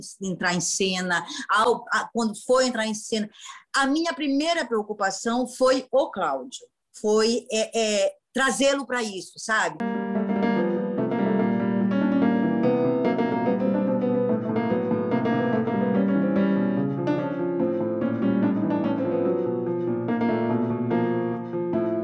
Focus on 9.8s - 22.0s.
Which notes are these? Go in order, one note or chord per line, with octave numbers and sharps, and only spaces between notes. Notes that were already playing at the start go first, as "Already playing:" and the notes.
Already playing: G3 A#3
G3
G3 A3
A#3
G3
A#3
F3 B3
F3
C3 A3
A#3
G3
A3
A#2 A#3
G3
G3
C#4
A#2 D4
C#4
G3 A#3
E3
C3 B3
C3
F#3 A#3
A#3
A#2
A#3
G3 B3
C4
G3
D4
B2 C4
B3
B2
B3
A2 A3
A2 A3
A#3
F#3 B3
A2
C3 A#3
A#3
C3
B3
A2 A3
A#3
G3
B3
G3 C#4
C#4
E3
C4
G3 C#4
B2
C#3
F3
D4
F3 C#4
F3
A2 C4
A2
A#2 C#4
G3 C#4
A2 D4
D#4
E3
D4
A2 C#4
C4
F3
B3
F#3
B2
F3
A#2
A#2 A#3
A#3
A#2 A3
B2 A3
B2
F3 A#3
F3
F3
F3
A2 E4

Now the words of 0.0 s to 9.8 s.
entrar em cena, ao, a, quando for entrar em cena. A minha primeira preocupação foi o Cláudio, foi é, é, trazê-lo para isso, sabe?